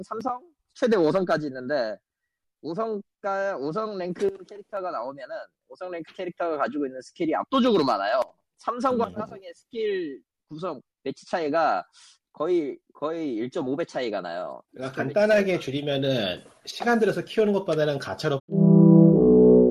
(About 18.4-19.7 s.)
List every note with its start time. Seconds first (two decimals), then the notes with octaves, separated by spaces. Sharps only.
18.51 E3 G3
19.11 B1